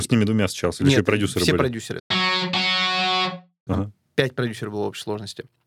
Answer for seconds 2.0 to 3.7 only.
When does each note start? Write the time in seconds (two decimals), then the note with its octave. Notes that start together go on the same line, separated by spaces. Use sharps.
2.11 F#3
2.54 F#3 F#4